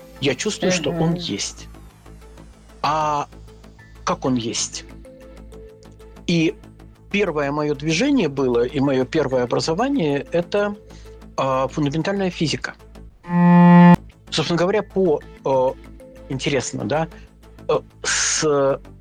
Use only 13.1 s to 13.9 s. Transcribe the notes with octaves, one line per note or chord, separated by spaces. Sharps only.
F3